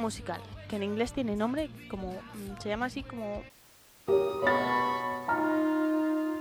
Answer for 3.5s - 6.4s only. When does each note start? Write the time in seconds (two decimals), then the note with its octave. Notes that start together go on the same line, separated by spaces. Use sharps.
4.08 G4 A#4 C#5 D#6
4.42 B2 C#5 B5 C#6 A6
5.28 D#4 F4 A#5 F6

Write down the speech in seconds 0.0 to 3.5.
musical, que en inglés tiene nombre como, mm, se llama así como